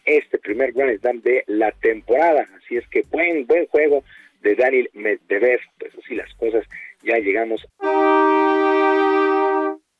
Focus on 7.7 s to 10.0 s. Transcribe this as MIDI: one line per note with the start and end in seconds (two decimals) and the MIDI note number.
7.82 9.69 63
7.82 9.69 67